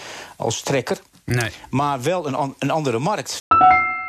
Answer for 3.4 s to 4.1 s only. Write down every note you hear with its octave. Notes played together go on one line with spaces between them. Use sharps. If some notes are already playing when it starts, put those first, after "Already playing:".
E6
F#5
C7